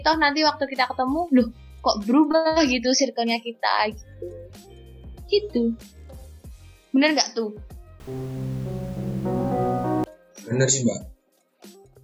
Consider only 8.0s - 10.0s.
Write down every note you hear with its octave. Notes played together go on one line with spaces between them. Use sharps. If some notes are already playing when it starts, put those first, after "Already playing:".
C3
C2
F#3
C2
F#3 B3
C4
B2 B3
D#4 F#4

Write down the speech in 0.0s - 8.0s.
Toh nanti waktu kita ketemu loh kok berubah gitu circle-nya kita gitu. Gitu. Bener nggak tuh?